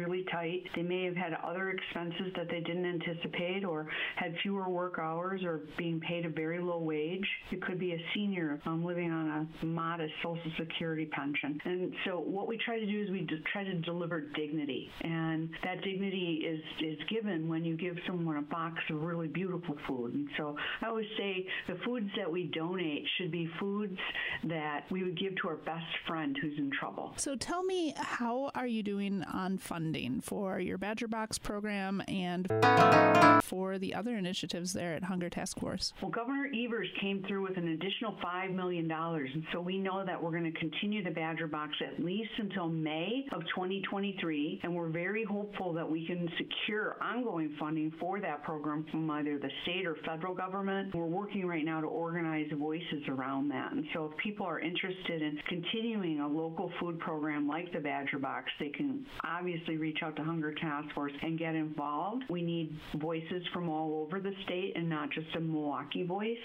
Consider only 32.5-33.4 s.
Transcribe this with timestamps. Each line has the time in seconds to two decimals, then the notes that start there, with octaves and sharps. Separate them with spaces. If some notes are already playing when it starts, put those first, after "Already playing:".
Already playing: A2
32.62 B3 C#4
32.77 F3 A3
32.92 C#4 D#4
33.15 F4
33.21 A2 D4 E4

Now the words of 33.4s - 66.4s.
for the other initiatives there at Hunger Task Force? Well, Governor Evers came through with an additional $5 million, and so we know that we're going to continue the Badger Box at least until May of 2023, and we're very hopeful that we can secure ongoing funding for that program from either the state or federal government. We're working right now to organize voices around that, and so if people are interested in continuing a local food program like the Badger Box, they can obviously reach out to Hunger Task Force and get involved. We need voices from all over the state and not just a Milwaukee voice.